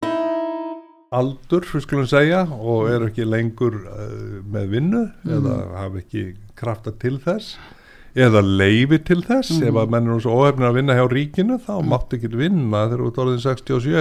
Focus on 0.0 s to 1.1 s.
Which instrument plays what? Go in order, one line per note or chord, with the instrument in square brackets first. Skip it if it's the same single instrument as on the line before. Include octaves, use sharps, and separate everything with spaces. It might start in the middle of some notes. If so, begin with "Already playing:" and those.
[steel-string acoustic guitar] D#4 E4